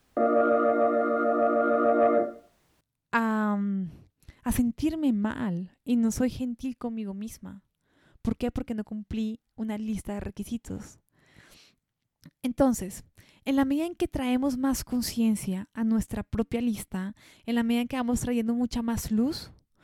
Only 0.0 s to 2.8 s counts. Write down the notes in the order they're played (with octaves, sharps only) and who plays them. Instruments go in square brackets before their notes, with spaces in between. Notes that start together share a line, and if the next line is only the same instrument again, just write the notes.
[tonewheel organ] A#3 D4 F4 D5 D#5 F5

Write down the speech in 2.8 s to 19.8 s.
a, mm, a sentirme mal y no soy gentil conmigo misma. ¿Por qué? Porque no cumplí una lista de requisitos. Entonces, en la medida en que traemos más conciencia a nuestra propia lista, en la medida en que vamos trayendo mucha más luz,